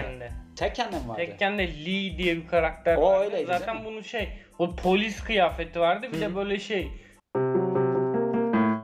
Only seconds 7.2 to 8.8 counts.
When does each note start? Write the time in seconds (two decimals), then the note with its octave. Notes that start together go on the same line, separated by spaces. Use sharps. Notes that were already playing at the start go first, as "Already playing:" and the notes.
7.35 C3
7.54 F#3
7.75 C3
7.95 C3
8.14 A#3
8.34 A#3
8.53 A2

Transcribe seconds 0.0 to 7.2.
Tekken'de. Tekken'de mi vardı? Tekken'de Lee diye bir karakter O vardı. öyleydi, Zaten bunun şey o polis kıyafeti vardı bir de böyle şey